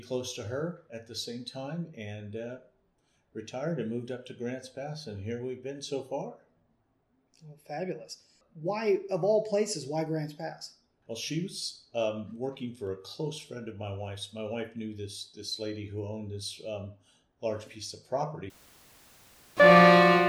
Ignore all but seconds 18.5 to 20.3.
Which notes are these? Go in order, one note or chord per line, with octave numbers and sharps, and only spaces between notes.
F3 F#4 D5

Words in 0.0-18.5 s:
close to her at the same time, and uh, retired and moved up to Grants Pass. And here we've been so far. Oh, fabulous. Why, of all places, why Grants Pass? Well, she was um, working for a close friend of my wife's. My wife knew this, this lady who owned this um, large piece of property